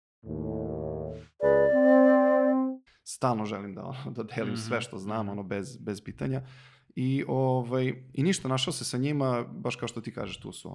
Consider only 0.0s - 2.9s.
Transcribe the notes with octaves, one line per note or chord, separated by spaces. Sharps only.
D#2 A2
C#2 G#4 B4 D5
C4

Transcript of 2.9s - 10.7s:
stalno želim da, ono, da delim mm -hmm. sve što znam, mhm. ono, bez, bez pitanja. I, ovaj, I ništa, našao se sa njima, baš kao što ti kažeš, tu su